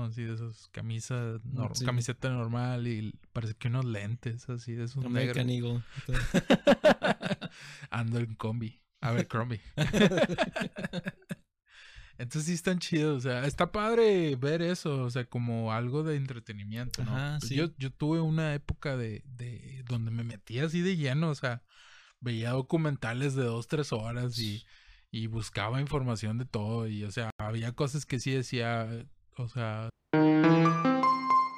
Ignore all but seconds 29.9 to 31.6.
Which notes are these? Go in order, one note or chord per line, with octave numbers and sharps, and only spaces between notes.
D#3
E3
D6
C4
C6
C6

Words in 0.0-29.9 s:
Así de esas camisas, nor- Sí. camiseta normal y parece que unos lentes así de esos American negros. Eagle. Ando en combi. A ver, Crombie. Entonces sí están chidos, o sea, está padre ver eso, o sea, como algo de entretenimiento, ¿no? Ajá, sí. yo, yo tuve una época de, de donde me metía así de lleno, o sea, veía documentales de dos, tres horas y, y buscaba información de todo y, o sea, había cosas que sí decía, o sea,